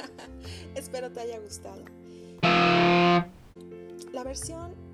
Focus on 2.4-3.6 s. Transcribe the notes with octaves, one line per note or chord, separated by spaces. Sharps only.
F3 E5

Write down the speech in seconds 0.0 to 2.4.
Espero te haya gustado.